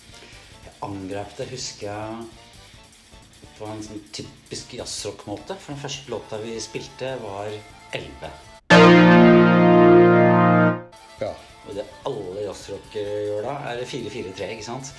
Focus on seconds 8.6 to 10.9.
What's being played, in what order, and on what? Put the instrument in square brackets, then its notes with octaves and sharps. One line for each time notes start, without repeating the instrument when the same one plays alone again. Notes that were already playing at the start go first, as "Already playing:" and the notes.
[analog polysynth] A#2 F3 D#4 F4